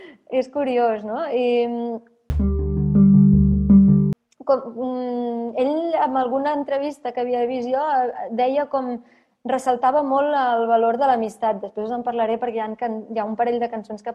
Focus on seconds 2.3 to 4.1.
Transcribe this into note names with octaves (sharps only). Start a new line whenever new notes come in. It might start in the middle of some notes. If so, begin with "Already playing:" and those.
Already playing: D2
G3
D3
D3
G3
D3
D2
D2
G3
D3